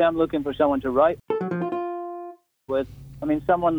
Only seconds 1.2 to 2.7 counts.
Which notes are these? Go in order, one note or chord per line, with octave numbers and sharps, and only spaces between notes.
A4
F#3
F3
F4
F4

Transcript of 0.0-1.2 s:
I'm looking for someone to write